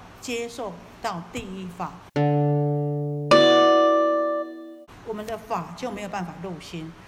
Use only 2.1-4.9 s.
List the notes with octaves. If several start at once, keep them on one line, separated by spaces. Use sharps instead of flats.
D3
B3 E4 F#4 D5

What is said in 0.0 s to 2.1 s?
接受到第一法，